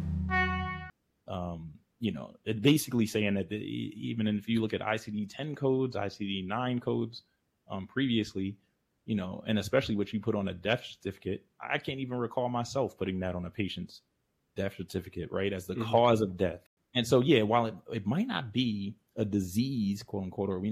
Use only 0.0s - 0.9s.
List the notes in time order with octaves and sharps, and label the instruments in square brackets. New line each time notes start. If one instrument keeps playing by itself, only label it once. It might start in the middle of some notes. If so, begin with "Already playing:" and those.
Already playing: [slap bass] E2 D#3 F#3
[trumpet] F#4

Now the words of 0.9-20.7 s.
Um, you know, it basically saying that the, even if you look at ICD 10 codes, ICD 9 codes, um, previously, you know, and especially what you put on a death certificate, I can't even recall myself putting that on a patient's death certificate, right, as the mm-hmm. cause of death. And so, yeah, while it, it might not be a disease, quote unquote, or we